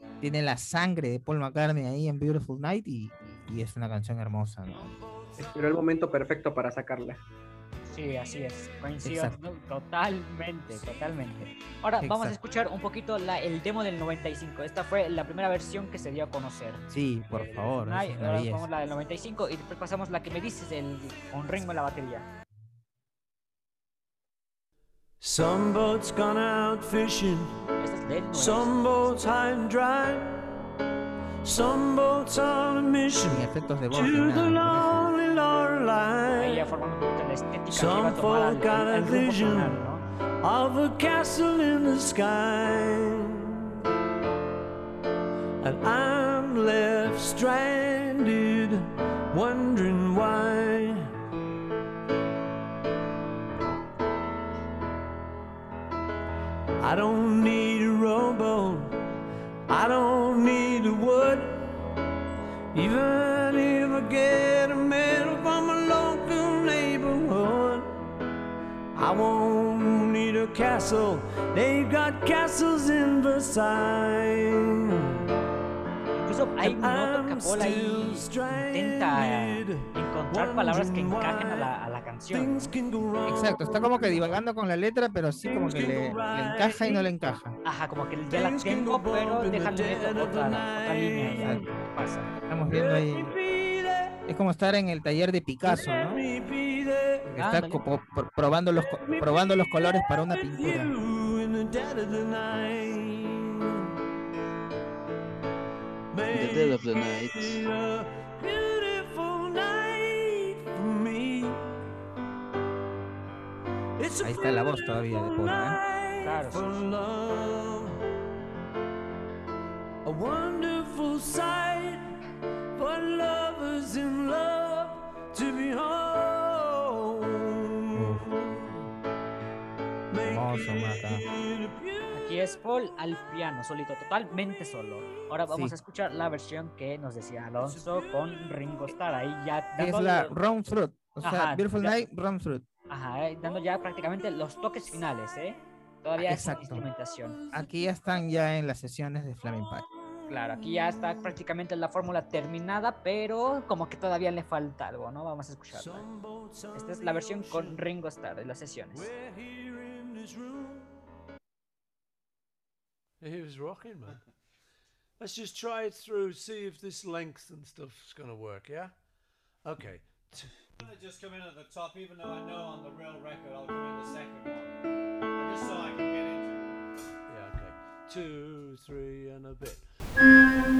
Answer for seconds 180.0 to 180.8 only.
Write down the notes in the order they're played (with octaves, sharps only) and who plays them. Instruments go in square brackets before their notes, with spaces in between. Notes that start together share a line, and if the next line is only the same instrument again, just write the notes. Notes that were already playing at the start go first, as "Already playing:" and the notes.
[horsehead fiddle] C4 [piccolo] G#6